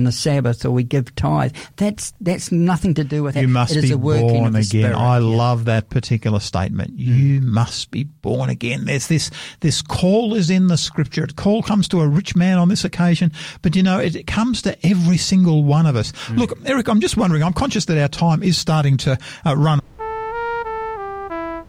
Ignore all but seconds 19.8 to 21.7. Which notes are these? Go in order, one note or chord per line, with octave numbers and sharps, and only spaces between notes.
A4
A#4
A4
G4
E4